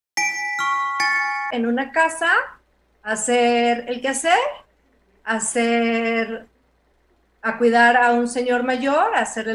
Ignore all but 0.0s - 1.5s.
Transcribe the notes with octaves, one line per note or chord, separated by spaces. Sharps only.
G#5 B6 D7
C#6 F6
G#5 A6 C#7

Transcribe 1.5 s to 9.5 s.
en una casa, a hacer el quehacer, a hacer, a cuidar a un señor mayor, a hacerle